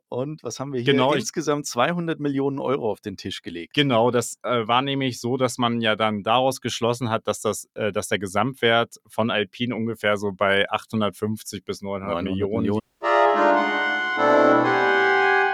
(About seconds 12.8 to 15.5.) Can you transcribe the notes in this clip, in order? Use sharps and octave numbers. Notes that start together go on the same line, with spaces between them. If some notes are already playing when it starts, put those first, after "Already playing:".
F4 G#4 D5 E5 A#5
G#3 A3 D4 D#4 F4
F#5 C6
B2 A3 C4 D4 E4 A4
G4 F#5 G#5 C6